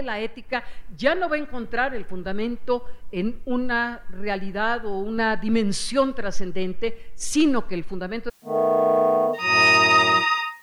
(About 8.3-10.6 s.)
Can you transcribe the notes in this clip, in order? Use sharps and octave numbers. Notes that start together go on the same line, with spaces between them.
D#3 A3 B3
F#2 A2 F#3 A#5 D#6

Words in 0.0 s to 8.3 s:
la ética ya no va a encontrar el fundamento en una realidad o una dimensión trascendente, sino que el fundamento